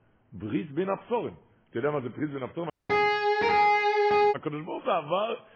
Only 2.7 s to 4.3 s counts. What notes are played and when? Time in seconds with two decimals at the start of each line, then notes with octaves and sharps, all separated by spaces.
2.90 G#4
3.42 A#4
3.50 G#4
4.11 G#4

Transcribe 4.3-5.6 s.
הקדוש ברוך הוא עבר